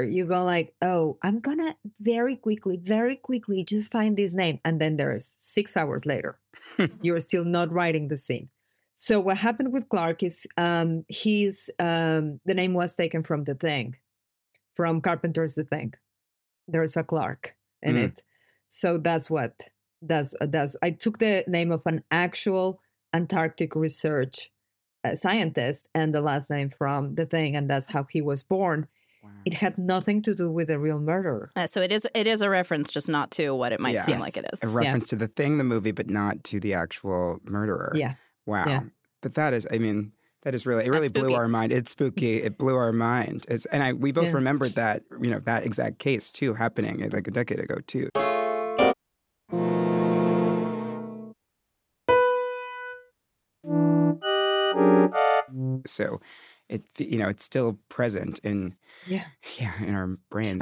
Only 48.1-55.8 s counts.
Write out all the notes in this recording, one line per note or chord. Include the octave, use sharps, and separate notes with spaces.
A3 F4 G#4 C#5
G3 G#3 A#3 C4 D#4 F#4 D5
B2 D#3 F3 A3
B4
E3 D4
G4 D#5 F#6
F#3 C#4 D4 G4 G#4 A#4
A4 D5 D#5 F5 F#5
C3